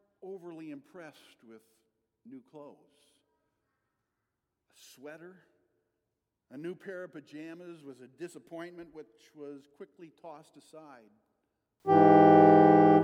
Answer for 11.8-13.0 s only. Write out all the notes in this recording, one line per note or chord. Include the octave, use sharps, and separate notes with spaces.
G#2 E3 G4